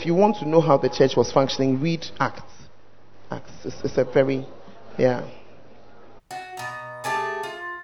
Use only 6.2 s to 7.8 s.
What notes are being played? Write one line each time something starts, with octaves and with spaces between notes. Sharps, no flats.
F#4
B2 A#5
A3 G4 G#4 A5
F4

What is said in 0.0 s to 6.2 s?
you want to know how the church was functioning, read Acts. Acts is a very, yeah.